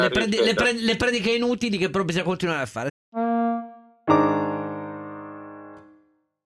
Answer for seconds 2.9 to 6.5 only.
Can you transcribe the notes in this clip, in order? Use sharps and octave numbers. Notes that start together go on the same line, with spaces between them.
A#3
G#2 D#3 D4 A#5 D6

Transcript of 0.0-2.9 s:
Le, le predi- le eccetera. pre- le prediche inutili che però bisogna continuare a fare.